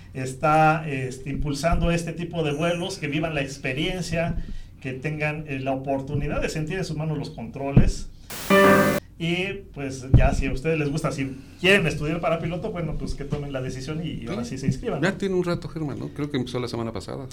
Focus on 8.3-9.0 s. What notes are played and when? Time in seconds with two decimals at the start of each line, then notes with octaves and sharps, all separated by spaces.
8.50 G3 D5
8.64 G#1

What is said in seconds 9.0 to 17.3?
y pues ya si a ustedes les gusta, si quieren estudiar para piloto, bueno, pues que tomen la decisión y, ahora sí se inscriban. Ya tiene un rato, Germán, ¿no? Creo que empezó la semana pasada.